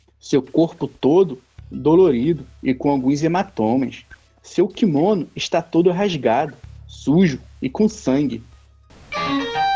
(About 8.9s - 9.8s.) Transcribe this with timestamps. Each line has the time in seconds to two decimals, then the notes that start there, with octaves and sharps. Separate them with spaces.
9.14 G#4 D5
9.26 C#4
9.40 A#4
9.55 G5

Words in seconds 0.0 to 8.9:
seu corpo todo dolorido e com alguns hematomas. Seu kimono está todo rasgado. sujo e com sangue.